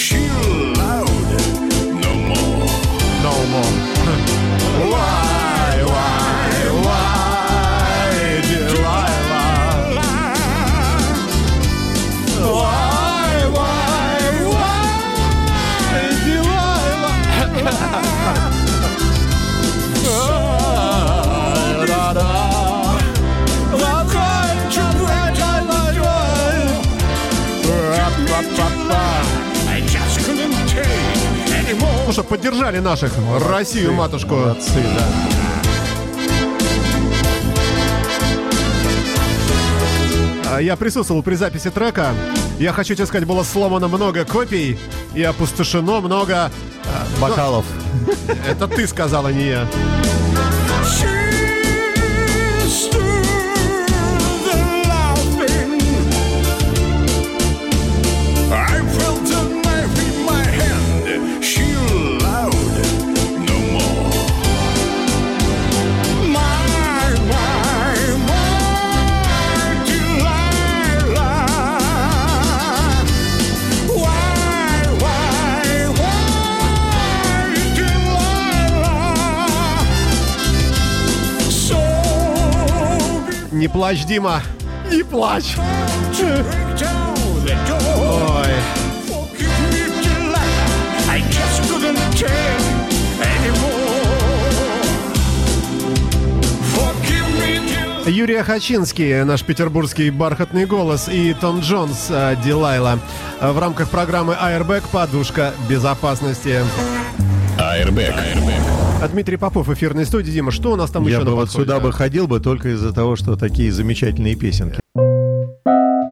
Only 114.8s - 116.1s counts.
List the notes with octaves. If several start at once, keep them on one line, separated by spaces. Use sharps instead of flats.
B2 C5
C4 D#5 E5 F#5